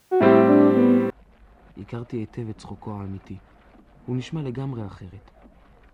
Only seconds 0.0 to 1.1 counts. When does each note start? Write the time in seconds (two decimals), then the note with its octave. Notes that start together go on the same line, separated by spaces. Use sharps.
0.11 F#4
0.20 A2 G3 C4 E4 G4
0.48 D4
0.76 B3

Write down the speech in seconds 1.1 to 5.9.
הכרתי היטב את צחוקו האמיתי. הוא נשמע לגמרי אחרת.